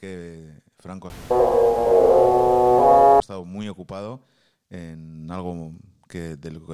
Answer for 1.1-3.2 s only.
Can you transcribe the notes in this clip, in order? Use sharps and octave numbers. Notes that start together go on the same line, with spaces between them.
B2
A#2
A#2
F#2
F2
B2
C#3